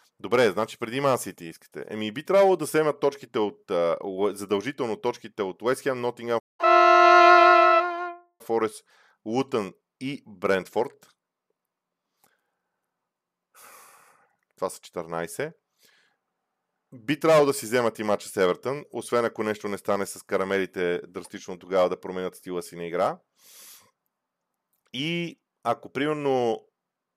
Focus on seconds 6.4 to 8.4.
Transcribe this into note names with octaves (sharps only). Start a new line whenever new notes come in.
F4 E5